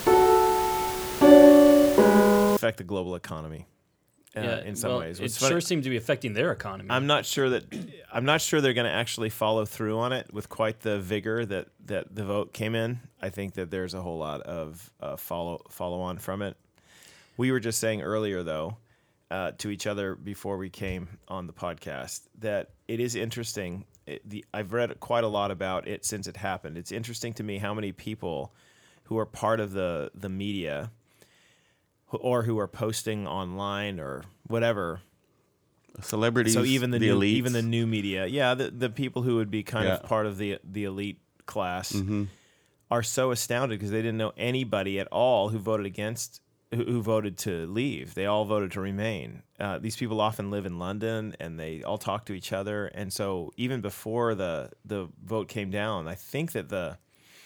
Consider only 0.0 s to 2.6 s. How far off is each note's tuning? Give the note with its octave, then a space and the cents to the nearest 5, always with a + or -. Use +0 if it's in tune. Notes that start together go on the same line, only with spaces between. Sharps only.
F#4 +0 A4 -5
D4 -15 F#4 +0 C#5 +0
G#3 -20 B4 +0